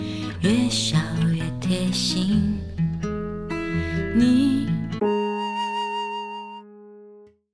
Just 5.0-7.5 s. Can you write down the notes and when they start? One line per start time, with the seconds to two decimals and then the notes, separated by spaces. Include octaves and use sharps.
5.01 G#3 A#5